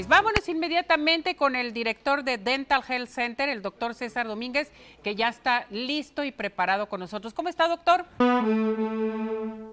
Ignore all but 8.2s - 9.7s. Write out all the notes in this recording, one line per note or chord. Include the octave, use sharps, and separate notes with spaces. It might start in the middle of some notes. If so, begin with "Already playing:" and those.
Already playing: B3
A3
A3